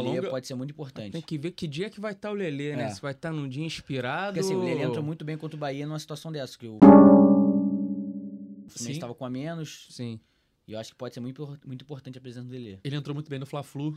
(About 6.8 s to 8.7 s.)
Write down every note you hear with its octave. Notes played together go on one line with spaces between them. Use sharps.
G3 G#3 C#4 D4